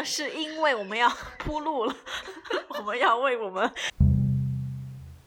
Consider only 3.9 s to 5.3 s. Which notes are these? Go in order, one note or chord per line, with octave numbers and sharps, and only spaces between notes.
E2 C3 G3